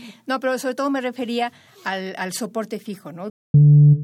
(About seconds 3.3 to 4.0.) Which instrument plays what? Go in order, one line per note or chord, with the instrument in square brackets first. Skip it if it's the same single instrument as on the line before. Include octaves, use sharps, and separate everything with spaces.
[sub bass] D3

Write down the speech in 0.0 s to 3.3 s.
No, pero sobre todo me refería al, al soporte fijo, ¿no?